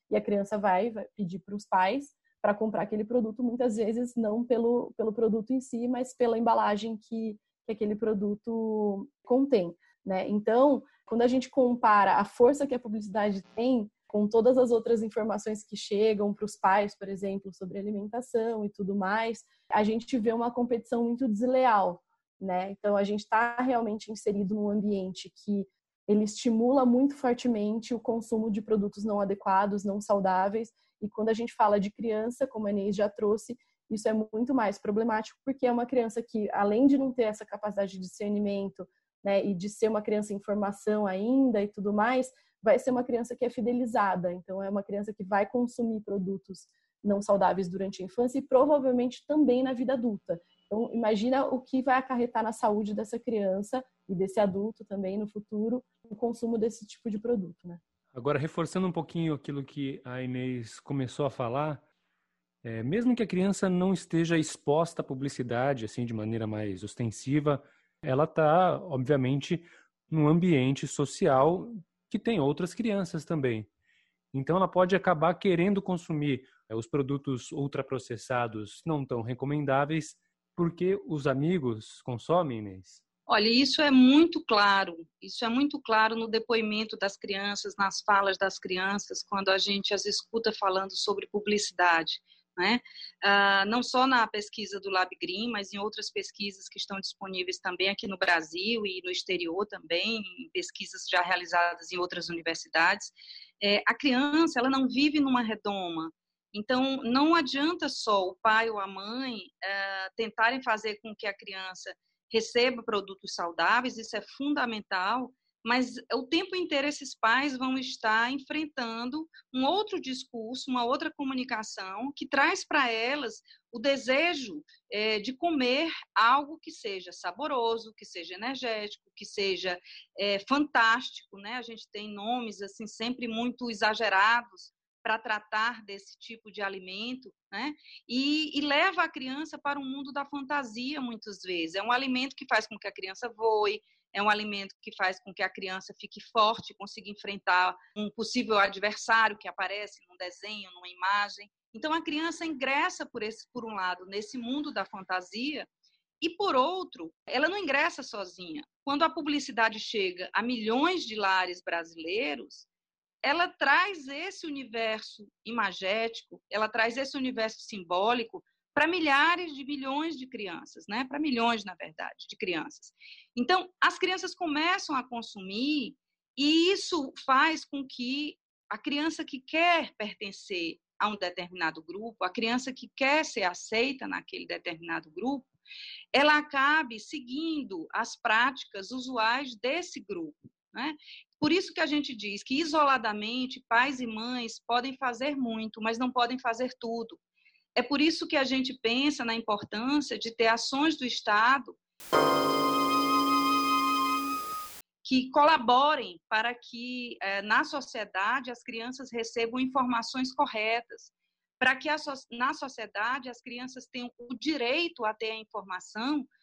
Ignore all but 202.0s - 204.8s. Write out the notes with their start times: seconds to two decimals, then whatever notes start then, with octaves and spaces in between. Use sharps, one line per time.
202.13 G1 D2 D#3 C#4 C6 D#6